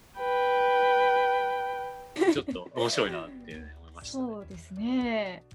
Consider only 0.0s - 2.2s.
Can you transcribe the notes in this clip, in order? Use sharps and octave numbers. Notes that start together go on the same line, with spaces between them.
B4 G5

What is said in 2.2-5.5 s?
ちょっと面白いなって思いました、ね、そうですね。